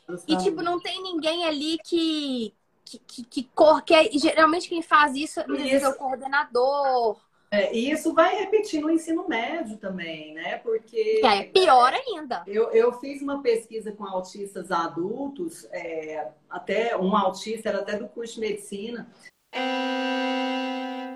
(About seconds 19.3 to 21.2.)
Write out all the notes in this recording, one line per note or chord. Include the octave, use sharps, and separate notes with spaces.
B3 C4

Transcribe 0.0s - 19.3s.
E, tipo, não tem ninguém ali que, que, que, que, cor, que é, geralmente quem faz isso, isso. é o coordenador. É, e isso vai repetir no ensino médio também, né? Porque. É pior ainda. Eu, eu fiz uma pesquisa com autistas adultos, é, até um autista era até do curso de medicina,